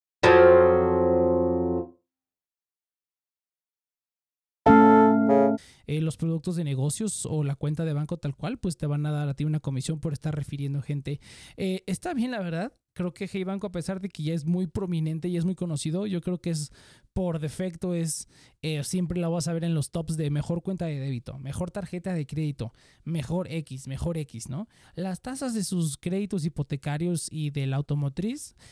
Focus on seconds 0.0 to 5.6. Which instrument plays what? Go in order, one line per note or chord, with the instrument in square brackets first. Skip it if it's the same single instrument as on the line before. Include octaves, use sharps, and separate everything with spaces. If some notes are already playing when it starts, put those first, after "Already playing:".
[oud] F2 F3 F#3
[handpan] A3 C#4 F5 [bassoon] A4
[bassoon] C#3